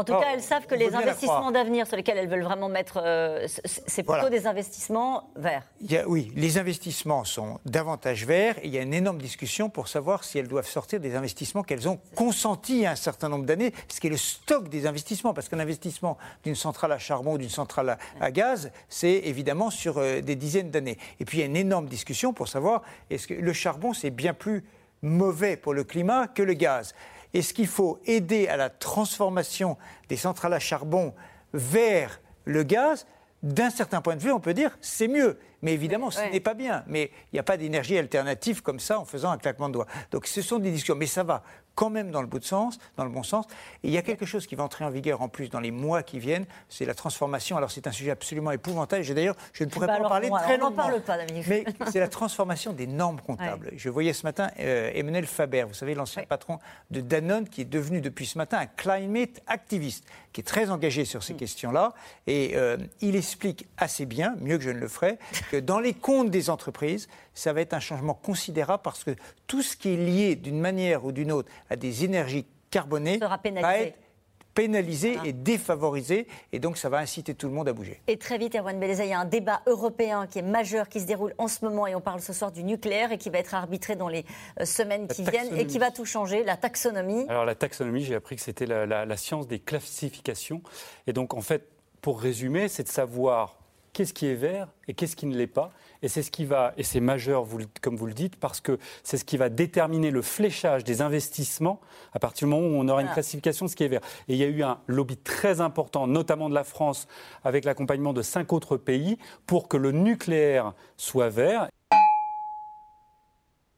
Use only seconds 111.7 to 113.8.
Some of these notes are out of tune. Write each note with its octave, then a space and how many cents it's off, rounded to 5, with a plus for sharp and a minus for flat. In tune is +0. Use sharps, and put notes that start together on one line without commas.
G#5 +35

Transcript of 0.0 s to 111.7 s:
En tout cas, elles savent que les investissements d'avenir sur lesquels elles veulent vraiment mettre, c'est plutôt des investissements verts. oui, les investissements sont davantage verts. Et il y a une énorme discussion pour savoir si elles doivent sortir des investissements qu'elles ont consentis à un certain nombre d'années, ce qui est le stock des investissements. Parce qu'un investissement d'une centrale à charbon ou d'une centrale à, gaz, c'est évidemment sur euh, des dizaines d'années. Et puis il y a une énorme discussion pour savoir est-ce que le charbon, c'est bien plus mauvais pour le climat que le gaz? Est-ce qu'il faut aider à la transformation des centrales à charbon vers le gaz? D'un certain point de vue, on peut dire c'est mieux. Mais évidemment, ce n'est pas bien. Mais il n'y a pas d'énergie alternative comme ça en faisant un claquement de doigts. Donc ce sont des discussions. Mais ça va quand même dans le, bon sens, dans le bon sens. Et il y a quelque chose qui va entrer en vigueur en plus dans les mois qui viennent, c'est la transformation. Alors c'est un sujet absolument épouvantable. D'ailleurs, je ne pourrais bah pas en parler très longtemps. parle pas, Mais c'est la transformation des normes comptables. Je voyais ce matin euh, Emmanuel Faber, vous savez, l'ancien patron de Danone, qui est devenu depuis ce matin un climate activiste, qui est très engagé sur ces mm. questions-là. Et euh, il explique assez bien, mieux que je ne le ferai, que dans les comptes des entreprises, ça va être un changement considérable parce que tout ce qui est lié d'une manière ou d'une autre à des énergies carbonées va être pénalisé et défavorisé, et donc ça va inciter tout le monde à bouger. Et très vite, Erwan Beleza, il y a un débat européen qui est majeur, qui se déroule en ce moment, et on parle ce soir du nucléaire, et qui va être arbitré dans les euh, semaines qui viennent, et qui va tout changer, la taxonomie. Alors la taxonomie, j'ai appris que c'était la, la science des classifications, et donc en fait, pour résumer, c'est de savoir qu'est-ce qui est vert et qu'est-ce qui ne l'est pas. Et c'est ce qui va, et c'est majeur, vous, comme vous le dites, parce que c'est ce qui va déterminer le fléchage des investissements à partir du moment où on aura une classification de ce qui est vert. Et il y a eu un lobby très important, notamment de la France, avec l'accompagnement de cinq autres pays, pour que le nucléaire soit vert.